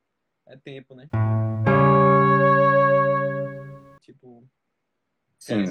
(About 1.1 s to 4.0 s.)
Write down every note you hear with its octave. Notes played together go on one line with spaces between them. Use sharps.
A2
C#3 G3 C#5